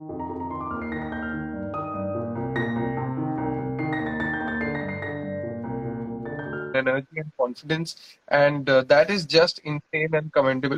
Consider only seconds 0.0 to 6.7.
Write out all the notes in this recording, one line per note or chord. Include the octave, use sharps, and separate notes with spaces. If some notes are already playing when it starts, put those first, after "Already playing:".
Already playing: D#3
F2
A#5
F2
A#5
D#3 C6
D6
D#2 F6
C7
D#3 A#6
A#6
D#2 G6
F6
D#3
G2
D#3 D#6
G2
A#2
C2
A#2 A#6
C2
C3
D#3
C2
C2
D#3 C7
A#6
D#2
A6
D#3 A6
G6
D#2
A6
D3 C7
A#6
G2
C7
D3 A#6
G2
A#2
C2
A#2
C2
D3 A6
G6
D2
F6